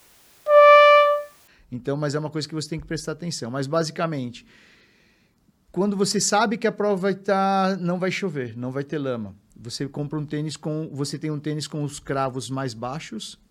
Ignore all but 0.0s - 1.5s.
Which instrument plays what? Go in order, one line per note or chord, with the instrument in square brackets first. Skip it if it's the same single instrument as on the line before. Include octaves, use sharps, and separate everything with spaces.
[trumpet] D5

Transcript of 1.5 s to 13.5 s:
Então, mas é uma coisa que você tem que prestar atenção. Mas basicamente, quando você sabe que a prova vai estar, tá, não vai chover, não vai ter lama, você compra um tênis com, você tem um tênis com os cravos mais baixos